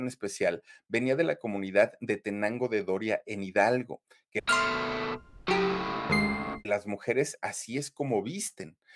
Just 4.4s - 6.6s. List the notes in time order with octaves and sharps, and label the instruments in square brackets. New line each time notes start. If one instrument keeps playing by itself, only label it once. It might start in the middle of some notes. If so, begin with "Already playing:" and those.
[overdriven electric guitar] B2 A3 [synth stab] C6 F6
[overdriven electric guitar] C#2 A2 [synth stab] F#3 G4
[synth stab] D#2 G#3 C7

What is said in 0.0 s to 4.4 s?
en especial venía de la comunidad de Tenango de Doria en Hidalgo, que